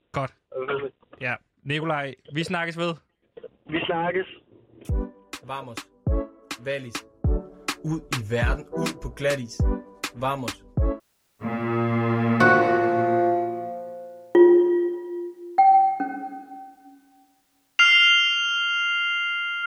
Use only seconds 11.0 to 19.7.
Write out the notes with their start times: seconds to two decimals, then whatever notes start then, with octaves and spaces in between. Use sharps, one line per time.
11.42 A#2
12.40 F3 F#4
14.35 F4
15.58 G5
16.00 C#4
17.79 F6 C7 F7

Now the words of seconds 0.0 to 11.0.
Godt. Ja. Nikolaj, vi snakkes ved. Vi snakkes. Vamos. Valis. Ud i verden. Ud på glatis. Vamos.